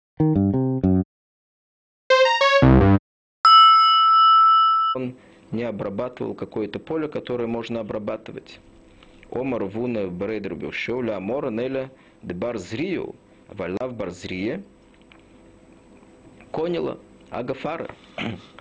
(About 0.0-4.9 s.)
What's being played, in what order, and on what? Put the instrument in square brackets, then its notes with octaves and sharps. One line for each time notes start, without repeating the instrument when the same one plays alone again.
[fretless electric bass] D#3
G2
C3
F#2
[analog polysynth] C5
A#5
C#5
C2
G2
[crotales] E6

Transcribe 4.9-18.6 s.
он не обрабатывал какое-то поле, которое можно обрабатывать. Омар вуна брейдер бюшоля амора неля де барзрию, валав барзрие, конила агафара.